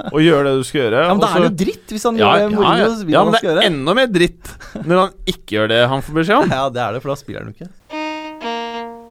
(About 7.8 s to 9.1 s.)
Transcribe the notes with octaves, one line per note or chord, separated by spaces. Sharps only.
D#4
A#3